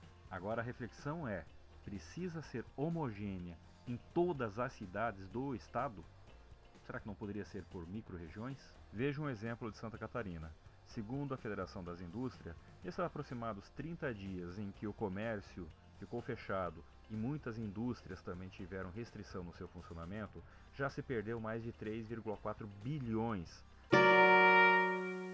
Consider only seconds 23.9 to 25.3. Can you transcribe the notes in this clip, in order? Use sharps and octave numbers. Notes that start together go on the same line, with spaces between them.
F#3 A#4 D5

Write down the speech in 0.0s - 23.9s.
Agora a reflexão é: precisa ser homogênea em todas as cidades do estado? Será que não poderia ser por micro-regiões? Veja um exemplo de Santa Catarina. Segundo a Federação das Indústrias, nesses aproximados 30 dias em que o comércio ficou fechado e muitas indústrias também tiveram restrição no seu funcionamento, já se perdeu mais de 3,4 bilhões